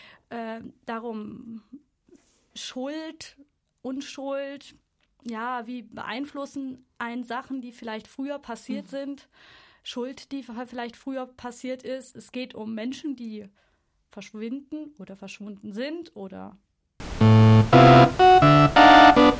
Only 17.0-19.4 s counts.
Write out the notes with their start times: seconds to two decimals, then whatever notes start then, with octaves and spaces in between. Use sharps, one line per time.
17.21 A2
17.73 C3 B3 E4 F4
18.19 F#4
18.42 D3 E5
18.76 D4 D#4 F5 F#5 A5 A#5
19.16 B3 D4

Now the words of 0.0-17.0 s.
äh, darum Schuld, Unschuld, ja, wie beeinflussen einen Sachen, die vielleicht früher passiert mhm. sind, Schuld, die vielleicht früher passiert ist. Es geht um Menschen, die verschwinden oder verschwunden sind oder